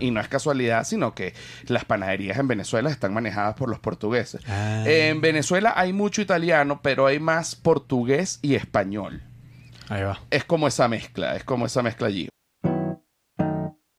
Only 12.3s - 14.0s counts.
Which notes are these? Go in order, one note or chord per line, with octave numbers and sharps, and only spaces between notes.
F#2 D#3 F#3 B3 E4
F#2 D#3 A3 D#4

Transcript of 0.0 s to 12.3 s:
Y no es casualidad, sino que las panaderías en Venezuela están manejadas por los portugueses. Ah. En Venezuela hay mucho italiano, pero hay más portugués y español. Ahí va. Es como esa mezcla, es como esa mezcla allí.